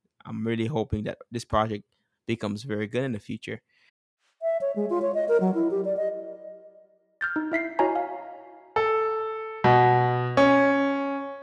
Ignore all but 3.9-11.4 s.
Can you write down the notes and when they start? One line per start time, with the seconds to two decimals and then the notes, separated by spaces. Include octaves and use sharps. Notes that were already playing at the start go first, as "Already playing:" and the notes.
4.42 E5
4.61 C#5
4.76 G#3
4.90 F4
5.02 C#5
5.14 D#5
5.29 A#4
5.40 F#3
5.54 E4
5.71 G4
5.85 D5
5.97 D#5
7.21 F6 G6 A6
7.36 D#4
7.52 E4 E5 B6 C7
7.79 E4 F#4 C#5 D#5 G#5 A#5
7.95 F5
8.76 A4
9.64 B2
10.37 C#4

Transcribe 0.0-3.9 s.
I'm really hoping that this project becomes very good in the future.